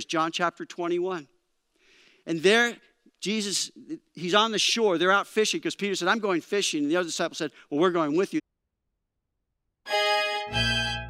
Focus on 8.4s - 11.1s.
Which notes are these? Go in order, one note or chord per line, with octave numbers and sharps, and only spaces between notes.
G#4 D#5 G#6
A#1 E5 G#5 G6